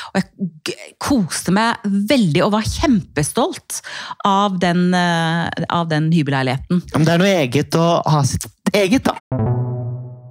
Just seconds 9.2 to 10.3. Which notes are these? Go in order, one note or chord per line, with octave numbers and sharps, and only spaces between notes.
C3
A2
B2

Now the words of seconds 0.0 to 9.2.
og jeg koste meg veldig, og var kjempestolt av den, eh, av den hybelleiligheten. Men det er noe eget å ha sitt eget, da.